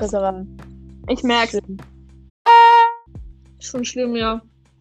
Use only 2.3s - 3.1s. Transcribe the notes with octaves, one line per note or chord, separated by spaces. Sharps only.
A#4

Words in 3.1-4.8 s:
Schon schlimm, ja.